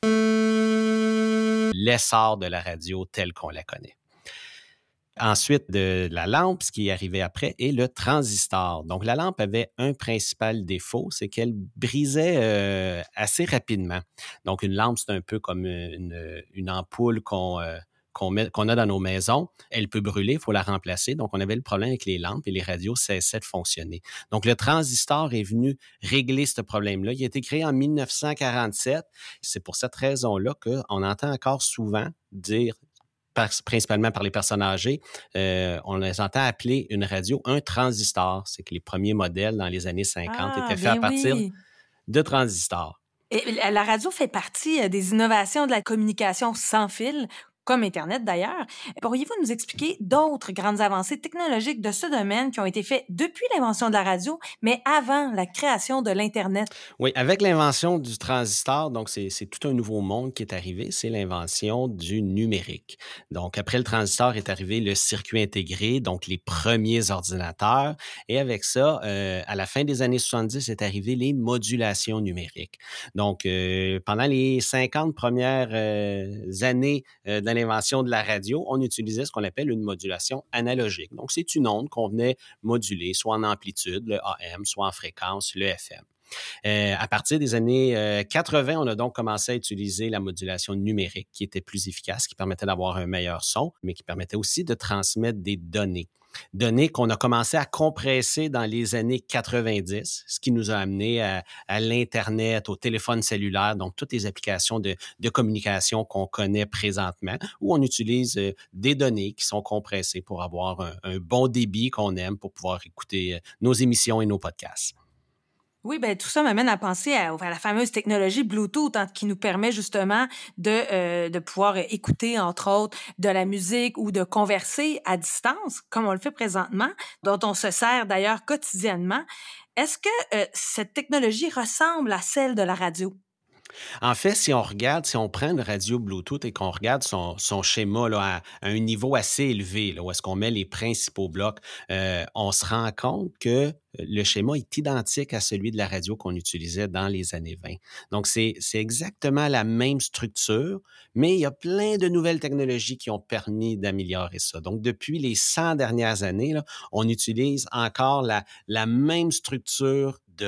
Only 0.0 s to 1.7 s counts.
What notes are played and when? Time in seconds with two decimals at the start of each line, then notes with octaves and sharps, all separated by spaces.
0.03 A3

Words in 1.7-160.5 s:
l'essor de la radio telle qu'on la connaît. Ensuite, de la lampe, ce qui est arrivé après, est le transistor. Donc, la lampe avait un principal défaut, c'est qu'elle brisait euh, assez rapidement. Donc, une lampe, c'est un peu comme une, une ampoule qu'on euh, qu'on met- qu'on a dans nos maisons. Elle peut brûler, il faut la remplacer. Donc, on avait le problème avec les lampes et les radios cessaient de fonctionner. Donc, le transistor est venu régler ce problème-là. Il a été créé en 1947. C'est pour cette raison-là qu'on entend encore souvent dire principalement par les personnes âgées, euh, on les entend appeler une radio un transistor. C'est que les premiers modèles dans les années 50 Ah, étaient faits à ben partir oui. de transistors. Et la la radio fait partie euh, des innovations de la communication sans fil, comme Internet d'ailleurs. Pourriez-vous nous expliquer d'autres grandes avancées technologiques de ce domaine qui ont été faites depuis l'invention de la radio, mais avant la création de l'Internet? Oui, avec l'invention du transistor, donc c'est tout un nouveau monde qui est arrivé, c'est l'invention du numérique. Donc après le transistor est arrivé le circuit intégré, donc les premiers ordinateurs, et avec ça, euh, à la fin des années 70 est arrivé les modulations numériques. Donc euh, pendant les 50 premières euh, années de l'invention de la radio, on utilisait ce qu'on appelle une modulation analogique. Donc c'est une onde qu'on venait moduler, soit en amplitude, le AM, soit en fréquence, le FM. Euh, à partir des années euh, 80, on a donc commencé à utiliser la modulation numérique qui était plus efficace, qui permettait d'avoir un meilleur son, mais qui permettait aussi de transmettre des données. Données qu'on a commencé à compresser dans les années 90, ce qui nous a amené à, l'Internet, au téléphone cellulaire, donc toutes les applications de, communication qu'on connaît présentement, où on utilise euh, des données qui sont compressées pour avoir un, un bon débit qu'on aime pour pouvoir écouter euh, nos émissions et nos podcasts. Oui, ben tout ça m'amène à penser à, la fameuse technologie Bluetooth hein, qui nous permet justement de, euh, de pouvoir écouter, entre autres, de la musique ou de converser à distance, comme on le fait présentement, dont on se sert d'ailleurs quotidiennement. Est-ce que euh, cette technologie ressemble à celle de la radio? En fait, si on regarde, si on prend une radio Bluetooth et qu'on regarde son, schéma là, à, un niveau assez élevé, là, où est-ce qu'on met les principaux blocs, euh, on se rend compte que le schéma est identique à celui de la radio qu'on utilisait dans les années 20. Donc, c'est exactement la même structure, mais il y a plein de nouvelles technologies qui ont permis d'améliorer ça. Donc, depuis les 100 dernières années, on utilise encore la, la même structure de